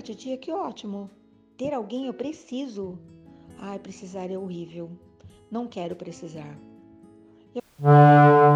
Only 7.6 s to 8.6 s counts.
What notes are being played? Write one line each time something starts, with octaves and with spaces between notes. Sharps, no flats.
D3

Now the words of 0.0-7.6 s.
titia, que ótimo. Ter alguém eu preciso. Ai, precisar é horrível. Não quero precisar. E